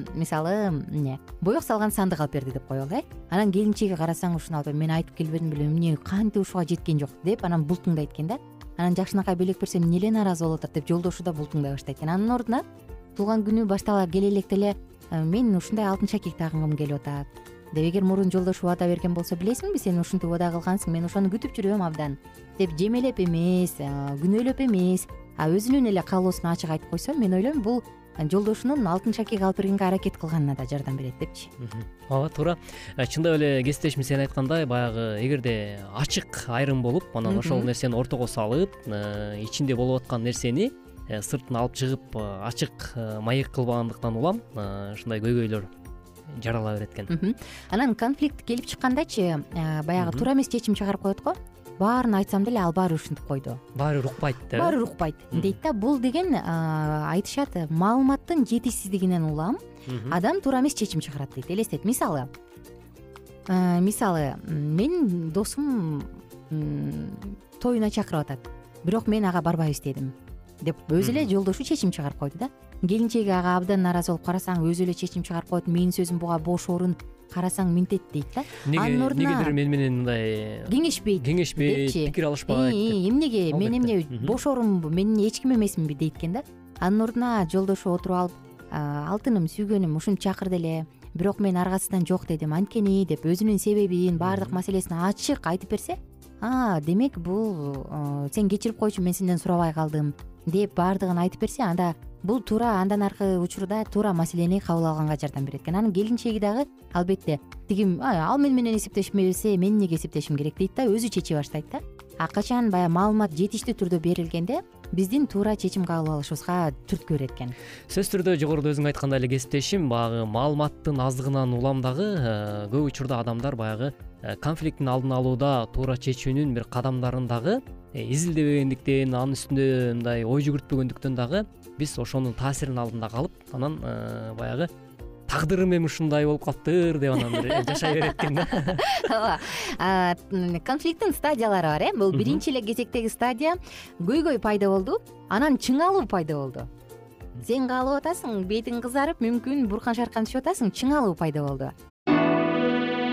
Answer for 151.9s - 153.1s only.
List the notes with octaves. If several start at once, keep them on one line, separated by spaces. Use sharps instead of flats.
A2 E3 B3 D4 F#4
B3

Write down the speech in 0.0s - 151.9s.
Мисалы эмне боек салган сандык алып берди деп коелу э. Анан келинчеги карасаң ушуну алып мен айтып келбедим беле эмне кантип ушуга жеткен жок деп анан бултуңдайт экен да анан жакшынакай белек берсем эмне нааразы болуп атат деп жолдошу да бултуңдай баштайт экен. Анын ордуна туулган күнү баштала келе электе эле «Э, мен ушундай алтын шакек тагынгым келип атат. Деп эгер мурун жолдошу убада берген болсо билесиңби сен ушинтип убада кылгансың мен ошону күтүп жүрөм абдан. Деп жемелеп эмес күнөөлөп эмес а өзүнүн эле каалоосун ачык айтып койсо мен ойлойм бул жолдошунун алтын шакек алып бергенге аракет кылганына да жардам берет депчи. Ооба туура. Э, чындап эле кесиптешим сен айткандай баягы эгерде ачык айрым болуп анан ошол нерсени ортого салып э, ичинде болуп аткан нерсени э, сыртына алып чыгып ачык маек кылбагандыктан улам ушундай көйгөйлөр жарала берет экен анан конфликт келип чыккандачы баягы туура эмес чечим чыгарып коет го. Баарын айтсам деле ал баары бир ушинтип койду. Баары бир укпайт деп баары бир укпайт дейт да бул деген айтышат маалыматтын жетишсиздигинен улам адам туура эмес чечим чыгарат дейт. Элестет мисалы мисалы менин досум тоюна чакырып атат. Бирок мен ага барбайбыз дедим. Деп өзү эле жолдошу чечим чыгарып койду да келинчеги ага абдан нааразы болуп карасаң өзү эле чечим чыгарып коет менин сөзүм буга бош орун карасаң минтет дейт да. Анын ордуна эмнегедир мени менен мындай кеңешпейт кеңешпейт пикир алышпайт эмнеге? Мен эмне бош орунбу мен эч ким эмесминби дейт экен да. Анын ордуна жолдошу отуруп алып алтыным сүйгөнүм ушинтип чакырды эле. Бирок мен аргасыздан жок дедим анткени деп өзүнүн себебин баардык маселесин ачык айтып берсе а демек бул сен кечирип койчу мен сенден сурабай калдым деп баардыгын айтып берсе анда бул туура андан аркы учурда туура маселени кабыл алганга жардам берет экен. Анын келинчеги дагы албетте тиги ал мени менен эсептешпесе мен эмнеге эсептешим керек дейт да? Өзү чече баштайт да? А качан баягы маалымат жетиштүү түрдө берилгенде биздин туура чечим кабыл алышыбызга түрткү берет экен сөзсүз түрдө жогоруда өзүң айткандай эле кесиптешим. Баягы маалыматтын аздыгынан улам дагы э, көп учурда адамдар баягы э, конфликттин алдын алууда туура чечүүнүн бир кадамдарын дагы э, изилдебегендиктен анын үстүндө мындай ой жүгүртпөгөндүктөн дагы биз ошонун таасиринин алдында калып анан баягы тагдырым эми ушундай болуп калыптыр деп анан бир жашай берет экен да. Ооба. Конфликттин стадиялары бар э? Бул биринчи эле кезектеги стадия көйгөй пайда болду анан чыңалуу пайда болду. Сен каалап атасың бетиң кызарып мүмкүн буркан шаркан түшүп атасың чыңалуу пайда болду.